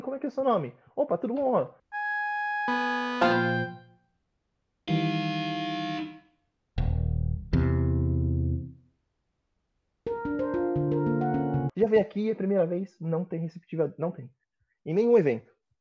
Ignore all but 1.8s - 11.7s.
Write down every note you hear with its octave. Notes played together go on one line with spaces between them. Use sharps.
G#5
B3
A#2 F3 F4 C5 F5 G5
D#3 E3 G3 D#4 F5
D#1
E2 C3
A#4
D4
C5
F4
D3
A#4
A#3
F#5
C#4
C#3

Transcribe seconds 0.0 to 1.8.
Como é que é o seu nome? Opa, tudo bom?